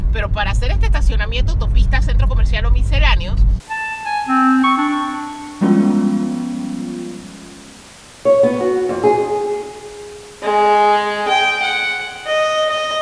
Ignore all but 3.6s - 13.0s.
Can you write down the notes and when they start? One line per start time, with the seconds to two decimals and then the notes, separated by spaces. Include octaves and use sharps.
3.70 A5
4.05 G#5
4.28 C4
4.64 C#6
4.77 D4
5.61 F3 G3 G#3 B3 C#4 F4
8.25 C#5
8.43 B3
8.61 F#4
8.89 F2
9.04 G#4
10.42 G#3
11.28 G5
11.62 F#5
12.26 D#5
12.69 D#5